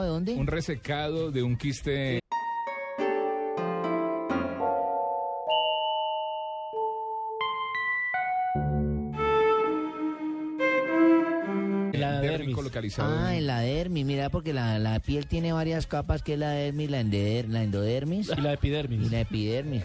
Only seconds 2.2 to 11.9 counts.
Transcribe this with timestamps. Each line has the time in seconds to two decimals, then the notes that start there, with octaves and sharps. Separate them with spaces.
2.32 A#5
2.67 C#5
2.98 D4 G4 A4
3.57 F3
3.84 E4
4.29 F2 C#4 F6
4.60 A#4 B4 C#5 F5 F#5 A5
5.47 D#5 A5 F7 F#7
6.73 A4 A5
7.41 C6
7.75 B6
8.14 F#5
8.55 D2
9.16 A4
9.68 D#4
10.60 C5
10.90 E4
11.43 G3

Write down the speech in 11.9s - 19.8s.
En la dérmico dermis. localizado. Ah, en- la dermis, mira, porque la, la piel tiene varias capas, que es la dermis, la, endeder- la endodermis Y la epidermis. y la epidermis,